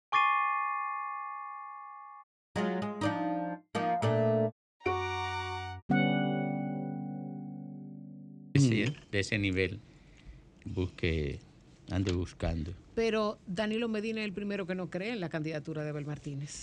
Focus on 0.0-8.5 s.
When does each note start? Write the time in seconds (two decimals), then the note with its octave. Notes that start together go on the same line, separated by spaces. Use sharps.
0.12 G#5 C#6 D6 A6 C7 D#7
2.56 F#3 G#3 F4
2.82 G#3
3.01 F3 D4 D#4
3.75 F3 A#3 D#4
4.02 A#2 A3 D4
4.86 F#2 F#4 F#5 A#5 D6 D7
5.89 D3 G3 B3 C#4 F#5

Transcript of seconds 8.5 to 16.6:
ese, de ese nivel busque, ande buscando. Pero Danilo Medina es el primero que no cree en la candidatura de Abel Martínez.